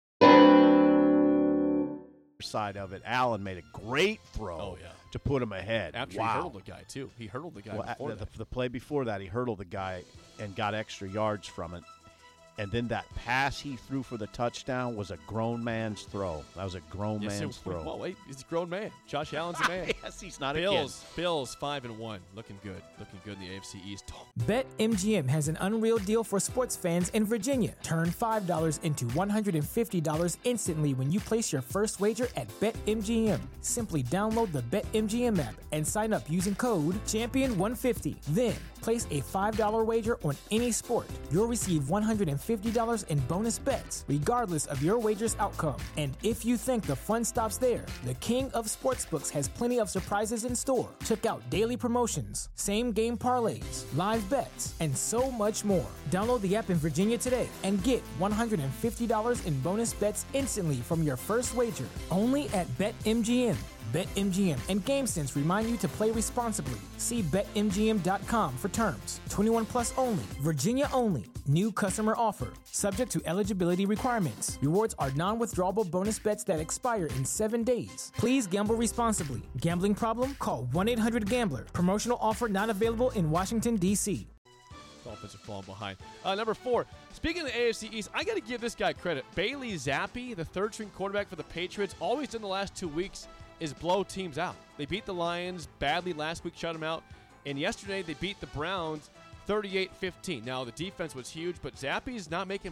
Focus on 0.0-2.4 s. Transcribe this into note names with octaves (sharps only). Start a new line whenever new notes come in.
D2 F#3 C4 D4 B4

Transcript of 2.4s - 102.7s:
side of it. Allen made a great throw Oh, yeah. to put him ahead. After wow. he hurdled the guy, too. He hurdled the guy Well, that. the, the play before that, he hurdled the guy and got extra yards from it. And then that pass he threw for the touchdown was a grown man's throw. That was a grown Yes, man's it- throw. Well, wait, he's a grown man. Josh Allen's a man. yes, he's not a Bills, Bills, five and one, looking good, looking good in the AFC East. BetMGM has an unreal deal for sports fans in Virginia. Turn $5 into $150 instantly when you place your first wager at BetMGM. Simply download the BetMGM app and sign up using code Champion150. Then, place a $5 wager on any sport. You'll receive $150 in bonus bets, regardless of your wager's outcome. And if you think the fun stops there, the King of Sportsbooks has plenty of surprises in store. Check out daily promotions, same game parlays, live bets, and so much more. Download the app in Virginia today and get $150 in bonus bets instantly from your first wager. Only at BetMGM. BetMGM and GameSense remind you to play responsibly. See BetMGM.com for terms. 21 plus only, Virginia only. New customer offer. Subject to eligibility requirements. Rewards are non withdrawable bonus bets that expire in seven days. Please gamble responsibly. Gambling problem? Call 1 800 Gambler. Promotional offer not available in Washington, D.C. Dolphins are falling behind. Uh, number four. Speaking of the AFC East, I got to give this guy credit. Bailey Zappe, the third string quarterback for the Patriots, always in the last two weeks is blow teams out. They beat the Lions badly last week, shut them out, and yesterday they beat the Browns 38-15. Now the defense was huge, but Zappe's not making